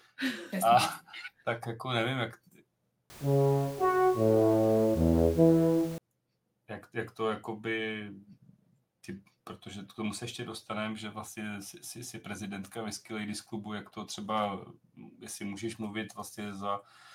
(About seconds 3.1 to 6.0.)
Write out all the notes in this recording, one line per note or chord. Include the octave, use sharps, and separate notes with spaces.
C#3
F#4
A2
E2
E3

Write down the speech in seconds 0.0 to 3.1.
A tak jako nevím, jak